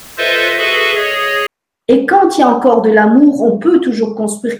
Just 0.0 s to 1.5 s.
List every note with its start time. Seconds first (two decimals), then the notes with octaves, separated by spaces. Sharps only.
0.18 F4 A4 B4 C5 D#5 E5
0.58 F#4 G#4 A4 B4 E5
0.96 G#4 C#5 D#5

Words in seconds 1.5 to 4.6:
Et quand il y a encore de l'amour, on peut toujours construire